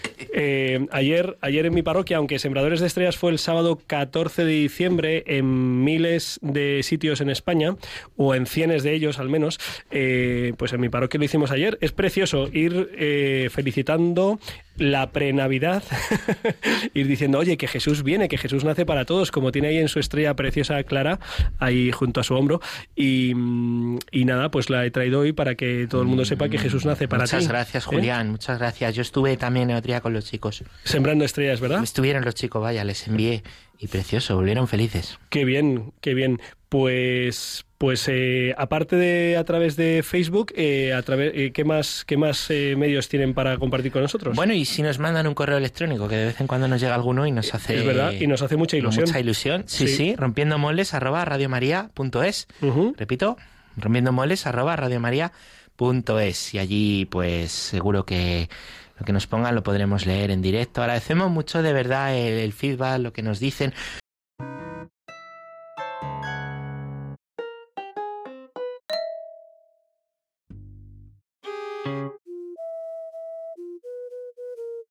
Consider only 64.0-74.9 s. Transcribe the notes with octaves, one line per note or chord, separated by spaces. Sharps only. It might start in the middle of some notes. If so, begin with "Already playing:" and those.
C3 C#4 D#4 B4
F#1 C2 E3
E5
C5 C#5 A5 E6
C#2
F#5 F#6 G#6
A#4
G4
G#4
C4
B4
D#5 E5
G1
G4 G#4
C#3
F4
E5
E5
F4
B4
B4
B4
A#4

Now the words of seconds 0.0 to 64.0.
Eh, ayer, ayer en mi parroquia, aunque Sembradores de Estrellas fue el sábado 14 de diciembre en miles de sitios en España, o en cienes de ellos al menos, eh, pues en mi parroquia lo hicimos ayer. Es precioso ir eh, felicitando la prenavidad, ir diciendo, oye, que Jesús viene, que Jesús nace para todos, como tiene ahí en su estrella preciosa Clara, ahí junto a su hombro. Y, y nada, pues la he traído hoy para que todo el mundo sepa que Jesús nace para ti. muchas gracias, ¿eh? Julián, muchas gracias. Yo estuve también el otro día con los chicos. Sembrando estrellas, ¿verdad? Estuvieron los chicos, vaya, les envié. Y precioso, volvieron felices. Qué bien, qué bien. Pues, pues eh, aparte de a través de Facebook, eh, a través, eh, ¿qué más, qué más eh, medios tienen para compartir con nosotros? Bueno, y si nos mandan un correo electrónico, que de vez en cuando nos llega alguno y nos hace... es verdad, y nos hace mucha ilusión. Mucha ilusión. Sí, Sí. sí, rompiendo moldes arroba radiomaria.es. Ujú. Repito, rompiendo moldes arroba radiomaria.es. Y allí, pues, seguro que lo que nos pongan lo podremos leer en directo. Agradecemos mucho de verdad el, el feedback, lo que nos dicen.